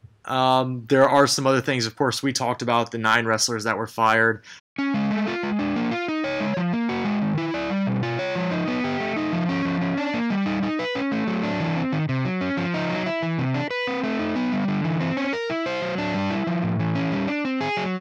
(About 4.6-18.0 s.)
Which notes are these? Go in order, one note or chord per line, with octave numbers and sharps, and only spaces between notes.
C#4
G#3
A3
F4
G#3
D4
A#3
F4
D#4
C#5
G#3
F3
A#3
F#4
G#3
D#3
E4
D5
G3
B2
F4
C#5
F3
D#4
B3
G4
A3
D#4
F3
C#4
F3
C#4
D4
A#3
G3
D#4
D#4
B4
C#4
A3
F#3
D4
E3
C4
D#3
C3
F#3
C#4
F3
D#4
F#3
E4
E3
C3
D4
B4
C4
A3
D#4
B3
G3
D3
E3
C4
C#4
A#4
E4
C5
F#3
D4
G3
E4
F3
A2
E3
C#4
G3
D4
C4
G#4
F#3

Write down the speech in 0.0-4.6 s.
Um, there are some other things. Of course, we talked about the nine wrestlers that were fired.